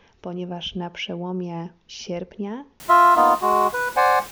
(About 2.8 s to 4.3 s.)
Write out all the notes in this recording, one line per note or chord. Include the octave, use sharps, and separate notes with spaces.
F4 E5
A#3 B3 D#4 F4
G#3 F#4
B4
C5 D5 F#5 G#5